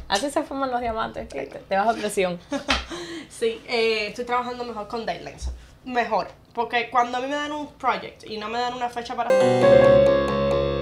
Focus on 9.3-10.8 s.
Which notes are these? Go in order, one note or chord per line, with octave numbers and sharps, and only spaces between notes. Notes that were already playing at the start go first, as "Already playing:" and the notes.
Already playing: G3 C5
B2
C#2 C#5
C5
C#2 C#5
C#2
C#2
C#2